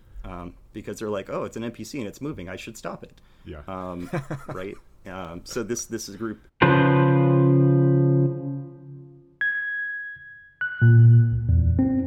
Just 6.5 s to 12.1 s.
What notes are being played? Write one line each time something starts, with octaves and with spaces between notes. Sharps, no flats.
C#3 F3 B4 C5
G#6
F#6
A#2
C2
E2
C4